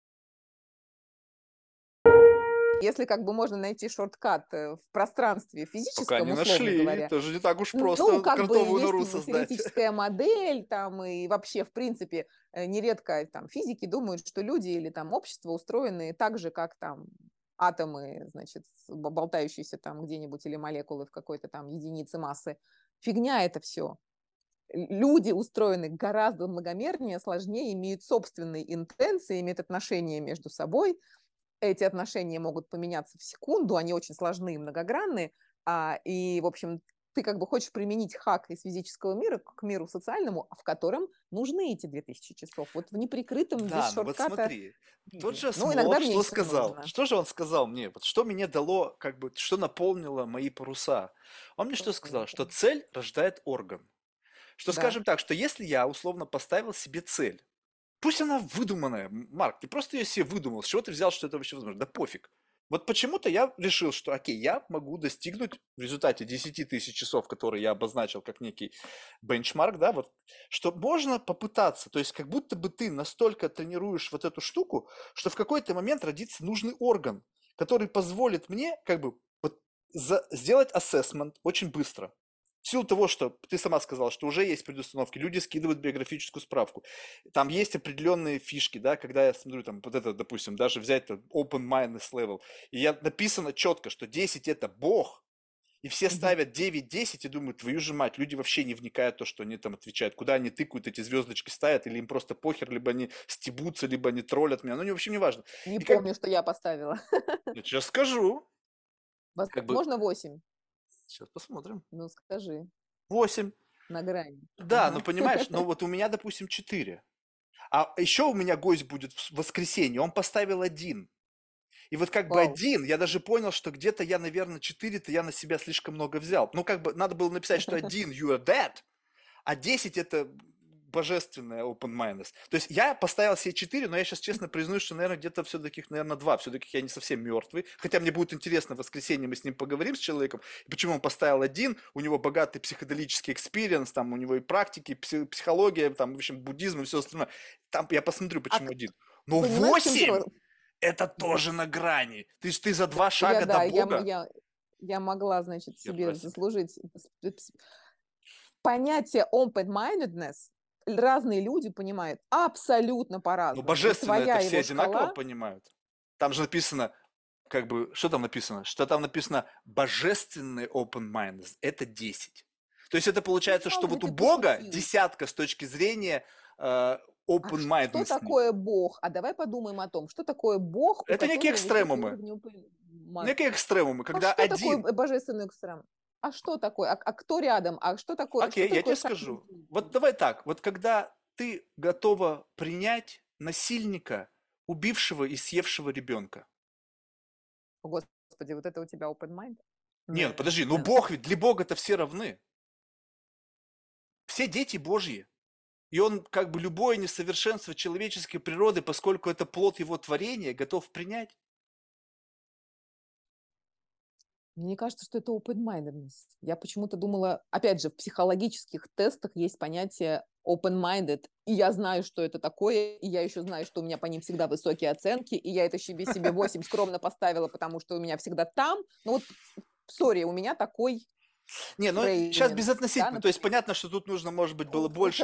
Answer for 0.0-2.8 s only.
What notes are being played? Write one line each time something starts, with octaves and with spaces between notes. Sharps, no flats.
A#4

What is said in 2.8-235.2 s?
Если как бы можно найти шорткат э, в пространстве физическом, Пока не нашли, говоря, это же не так уж ну, просто ну, как бы нору создать. теоретическая модель, там, и вообще, в принципе, э, нередко там физики думают, что люди или там общество устроены так же, как там атомы, значит, болтающиеся там где-нибудь или молекулы в какой-то там единице массы. Фигня это все. Люди устроены гораздо многомернее, сложнее, имеют собственные интенции, имеют отношения между собой. Эти отношения могут поменяться в секунду, они очень сложные, многогранные. А, и, в общем, ты как бы хочешь применить хак из физического мира к миру социальному, в котором нужны эти 2000 часов. Вот в неприкрытом, да, без ну вот смотри, тот же ну, Смолов что сказал? Нужно. Что же он сказал мне? Вот что мне дало, как бы, что наполнило мои паруса? Он мне что сказал? Что цель рождает орган. Что, да. скажем так, что если я условно поставил себе цель, пусть она выдуманная, Марк, ты просто ее себе выдумал, с чего ты взял, что это вообще возможно? Да пофиг. Вот почему-то я решил, что окей, я могу достигнуть в результате 10 тысяч часов, которые я обозначил как некий бенчмарк, да, вот, что можно попытаться, то есть как будто бы ты настолько тренируешь вот эту штуку, что в какой-то момент родится нужный орган, который позволит мне как бы вот за, сделать ассессмент очень быстро в силу того, что ты сама сказала, что уже есть предустановки, люди скидывают биографическую справку. Там есть определенные фишки, да, когда я смотрю, там, вот это, допустим, даже взять там, open mindedness level, и я написано четко, что 10 это Бог, и все ставят 9-10 и думают, твою же мать, люди вообще не вникают в то, что они там отвечают, куда они тыкают, эти звездочки ставят, или им просто похер, либо они стебутся, либо они троллят меня, ну, не, вообще не важно. Не и помню, как... что я поставила. Я сейчас скажу. Возможно, 8. Сейчас посмотрим. Ну, скажи. Восемь. На грани. Да, ну понимаешь, ну вот у меня, допустим, четыре. А еще у меня гость будет в воскресенье, он поставил один. И вот как Вау. бы один, я даже понял, что где-то я, наверное, четыре-то я на себя слишком много взял. Ну, как бы надо было написать, что один you are dead, а десять это божественная open mindedness. То есть я поставил себе 4, но я сейчас честно признаюсь, что, наверное, где-то все-таки, наверное, 2. Все-таки я не совсем мертвый. Хотя мне будет интересно, в воскресенье мы с ним поговорим, с человеком, почему он поставил один, у него богатый психоделический experience, там у него и практики, психология, там, в общем, буддизм и все остальное. Там я посмотрю, почему а один. Но 8 это тоже на грани. Ты ж ты за два шага я, да, до Бога. Я, я, я могла, значит, себе я заслужить понятие open-mindedness разные люди понимают абсолютно по-разному. Ну, божественно это все одинаково шкала... понимают. Там же написано, как бы, что там написано? Что там написано божественный open mind, это 10. То есть это получается, ну, что вот у Бога десятка с точки зрения э, open mind. А что такое Бог? А давай подумаем о том, что такое Бог. Это некие экстремумы. Некие экстремумы, когда а что один... такое божественный экстрем? А что такое, а, а кто рядом, а что такое? Окей, okay, я тебе скажу. Вот давай так, вот когда ты готова принять насильника, убившего и съевшего ребенка. Господи, вот это у тебя open mind? Нет, подожди, ну Бог ведь, для Бога-то все равны. Все дети Божьи. И он как бы любое несовершенство человеческой природы, поскольку это плод его творения, готов принять. Мне кажется, что это open-mindedness. Я почему-то думала, опять же, в психологических тестах есть понятие open-minded, и я знаю, что это такое, и я еще знаю, что у меня по ним всегда высокие оценки, и я это себе себе 8 скромно поставила, потому что у меня всегда там. Ну вот, сори, у меня такой не, ну сейчас безотносительно. Да? То есть понятно, что тут нужно, может быть, было больше.